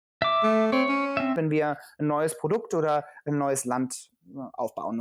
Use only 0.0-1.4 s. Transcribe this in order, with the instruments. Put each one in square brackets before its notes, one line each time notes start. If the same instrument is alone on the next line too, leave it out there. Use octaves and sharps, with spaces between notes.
[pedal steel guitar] E5 D6
[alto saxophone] A3
[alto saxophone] C4 [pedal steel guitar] C#5
[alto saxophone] C#4
[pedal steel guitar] C4 E5